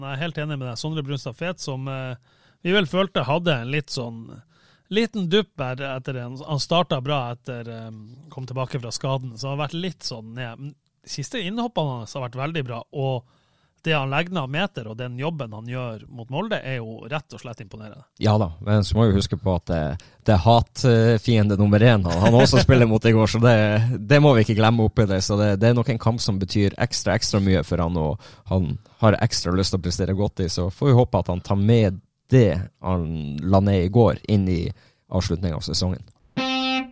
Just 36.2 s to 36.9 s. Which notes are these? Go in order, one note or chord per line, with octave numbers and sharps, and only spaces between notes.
C4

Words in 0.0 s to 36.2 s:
Jeg er helt enig med deg. Sondre Brunstad Fet, som vi vel følte hadde en litt sånn liten dupp her etter en, Han starta bra etter kom tilbake fra skaden, så han har vært litt sånn ned. De siste innhoppene hans har vært veldig bra. og det han legger ned av meter, og den jobben han gjør mot Molde, er jo rett og slett imponerende. Ja da, men så må vi huske på at det, det er hatfiende nummer én han, han også spiller mot i går, så det, det, må vi ikke glemme oppi det. Så det, det, er nok en kamp som betyr ekstra ekstra mye for han, og han har ekstra lyst til å prestere godt i. Så får vi håpe at han tar med det han la ned i går, inn i avslutninga av sesongen.